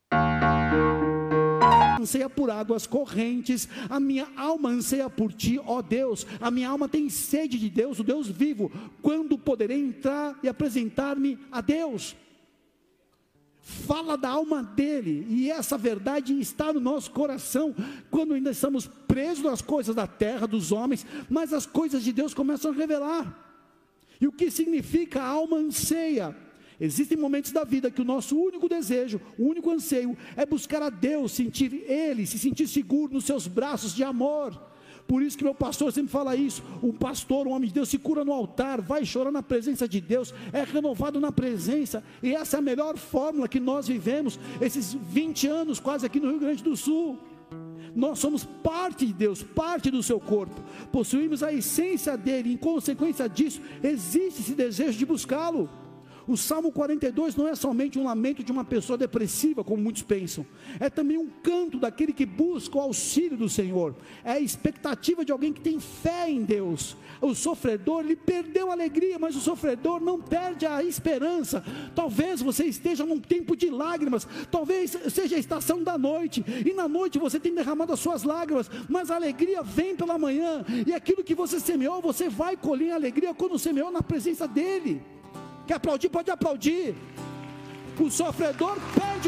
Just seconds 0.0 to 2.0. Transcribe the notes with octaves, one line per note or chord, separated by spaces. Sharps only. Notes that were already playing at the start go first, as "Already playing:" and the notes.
D#2
D#2
D#3
D#3
D#3
D#2 B5
A#5
G#5